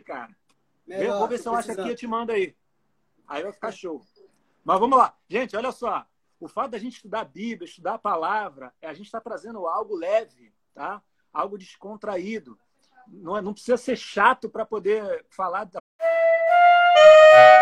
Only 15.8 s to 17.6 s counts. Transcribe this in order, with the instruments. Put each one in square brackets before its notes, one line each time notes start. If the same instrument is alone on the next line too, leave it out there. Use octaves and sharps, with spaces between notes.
[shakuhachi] E5
F5
[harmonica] D#5
[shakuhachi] F#5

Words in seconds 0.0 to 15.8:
cara. Melhor, vou ver se eu acho aqui, eu te mando aí. Aí vai ficar show. Mas vamos lá. Gente, olha só. o fato da gente estudar a Bíblia, estudar a palavra, é a gente está trazendo algo leve, tá? Algo descontraído. Não, é, não precisa ser chato para poder falar da